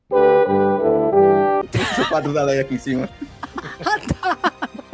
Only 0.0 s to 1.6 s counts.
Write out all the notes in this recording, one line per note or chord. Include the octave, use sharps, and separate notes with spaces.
D2 D3 G4 B4
G2 D3 G4 B4
D2 D3 E4 A4
G2 E3 D4 G4